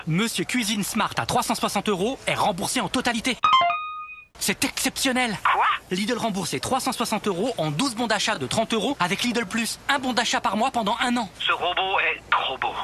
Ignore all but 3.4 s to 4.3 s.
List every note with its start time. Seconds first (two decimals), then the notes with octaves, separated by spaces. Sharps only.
3.44 D#6
3.53 C6
3.61 F5
3.70 D#6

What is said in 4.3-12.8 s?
C'est exceptionnel. Quoi? Lidl remboursé 360 euros en 12 bons d'achat de 30 euros avec Lidl Plus. Un bon d'achat par mois pendant un an. Ce robot est trop beau.